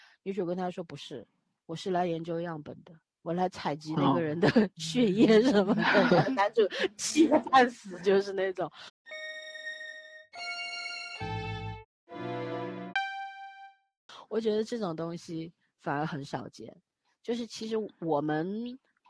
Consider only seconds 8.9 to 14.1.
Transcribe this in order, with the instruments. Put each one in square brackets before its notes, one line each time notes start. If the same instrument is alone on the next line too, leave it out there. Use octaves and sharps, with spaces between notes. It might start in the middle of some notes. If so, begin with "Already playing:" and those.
[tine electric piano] D#5 C#7 [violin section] A#6
[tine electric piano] F5 [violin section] F6 C#7
[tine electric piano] A1 G#2 G5 [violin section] A4
[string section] B2 F#3 D4 E4 F4 B4
[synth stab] G5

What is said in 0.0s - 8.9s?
女主跟他说：“不是，我是来研究样本的，我来采集那个人的 血液什么的。”男主气得半死，就是那种。